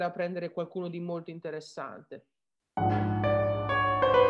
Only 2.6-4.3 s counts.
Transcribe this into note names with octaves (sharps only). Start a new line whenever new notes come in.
A#1 G#2 F3 F#5
D5
C#5
C5
B4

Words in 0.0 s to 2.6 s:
a prendere qualcuno di molto interessante.